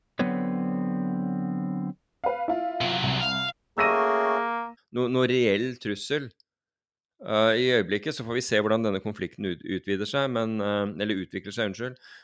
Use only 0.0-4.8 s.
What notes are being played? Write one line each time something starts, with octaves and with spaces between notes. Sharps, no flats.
D3 F#3 B3 C4 B4 C#5
B4 F5
E4 F4
C3 F#3
C2
F5
A3 A#3 C#4 F#4 G#4 E6 A#6 D#7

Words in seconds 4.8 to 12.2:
no, noe reell trussel. Uh, I øyeblikket så får vi se hvordan denne konflikten ut, utvider seg, men, uh, eller utvikler seg, unnskyld.